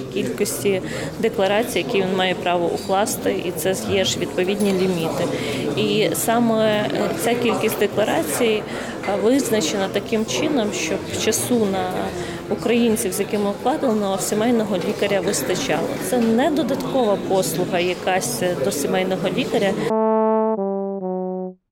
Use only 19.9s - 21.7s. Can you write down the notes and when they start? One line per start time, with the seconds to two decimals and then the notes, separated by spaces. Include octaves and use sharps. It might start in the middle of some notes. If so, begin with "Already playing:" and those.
Already playing: A3
20.57 G3
21.01 F#3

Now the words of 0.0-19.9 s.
кількості декларацій, які він має право укласти, і це є ж відповідні ліміти. І саме е, ця кількість декларацій визначена таким чином, щоб часу на українців, з якими укладено, сімейного лікаря вистачало. Це не додаткова послуга, якась до сімейного лікаря.